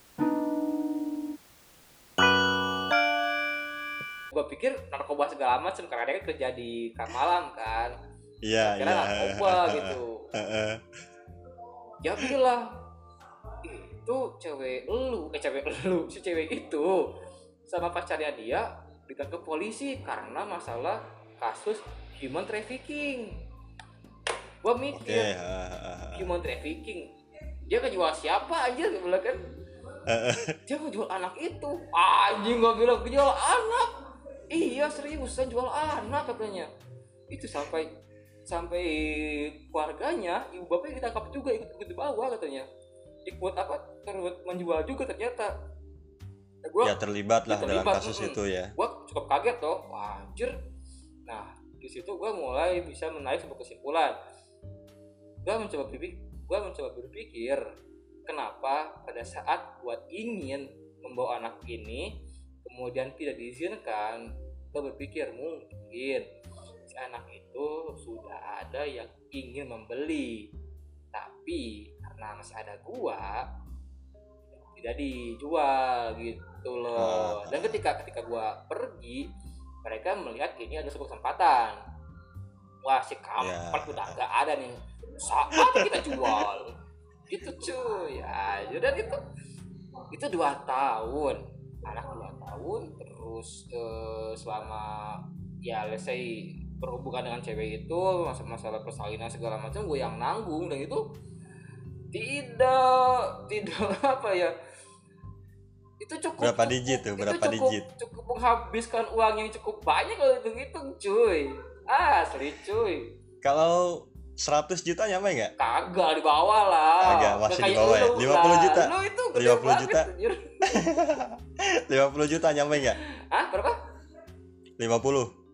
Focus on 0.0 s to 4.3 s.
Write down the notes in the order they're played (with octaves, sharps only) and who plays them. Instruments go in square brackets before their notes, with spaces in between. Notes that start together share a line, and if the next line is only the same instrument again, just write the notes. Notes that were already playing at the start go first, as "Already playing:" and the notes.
[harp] B3 D4 D#4 B4
[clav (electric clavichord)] F#2 B4 [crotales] D6 F#6 F#7
[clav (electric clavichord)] D4 F5 [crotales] G#6 D7